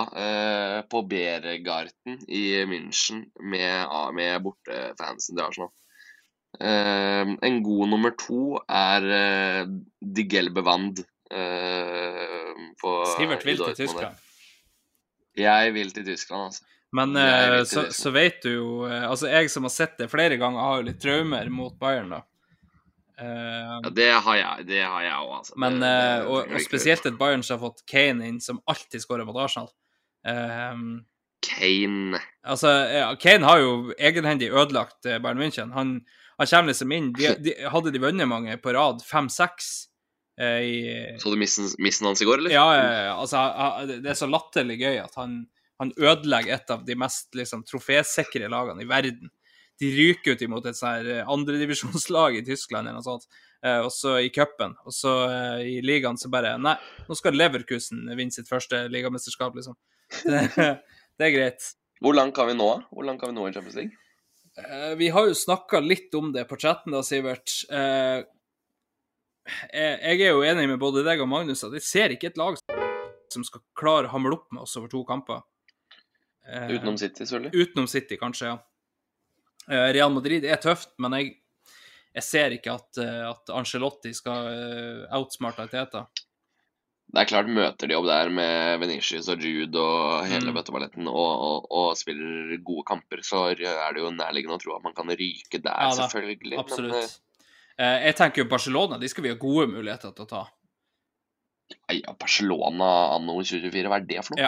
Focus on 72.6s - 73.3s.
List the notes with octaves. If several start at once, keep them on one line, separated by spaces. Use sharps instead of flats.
G#4 A#4 B4 D5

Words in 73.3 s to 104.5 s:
som skal klare å hamle opp med oss over to kamper. Eh, Utenom City, selvfølgelig. Utenom City, kanskje, ja. Eh, Real Madrid er tøft, men jeg, jeg ser ikke at, eh, at Angelotti skal outsmarte Teta. Det er klart, møter de opp der med Venicius og Jude og hele Mm. bøtteballetten og, og, og spiller gode kamper, så er det jo nærliggende å tro at man kan ryke der, Ja selvfølgelig. Absolutt. Men jeg tenker jo Barcelona, de skal vi ha gode muligheter til å ta. Ja, Barcelona anno 2024, hva er det for noe?